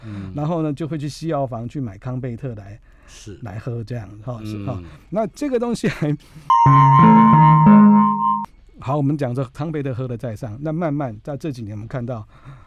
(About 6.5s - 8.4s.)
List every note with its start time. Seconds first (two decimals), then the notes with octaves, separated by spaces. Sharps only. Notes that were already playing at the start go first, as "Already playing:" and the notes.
Already playing: A#5 C6
6.66 C#3
6.99 E3 A3
7.33 D#3
7.66 G#3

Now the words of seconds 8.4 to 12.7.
好，我们讲这康贝特喝了再上，那慢慢在这几年我们看到，